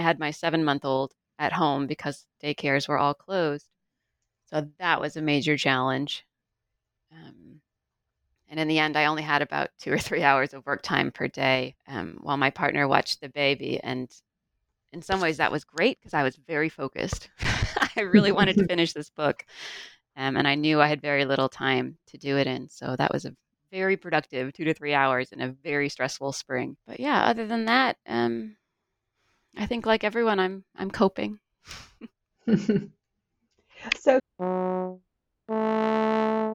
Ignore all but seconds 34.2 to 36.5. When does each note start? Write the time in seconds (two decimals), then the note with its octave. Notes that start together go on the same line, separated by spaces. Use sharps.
34.40 F#3
35.50 A3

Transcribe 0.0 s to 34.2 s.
had my seven month old at home because daycares were all closed. So that was a major challenge. Um, and in the end, I only had about two or three hours of work time per day um, while my partner watched the baby. And in some ways, that was great because I was very focused. I really wanted to finish this book. Um, and I knew I had very little time to do it in. So that was a very productive two to three hours in a very stressful spring. But yeah, other than that, um, I think like everyone, I'm I'm coping. so,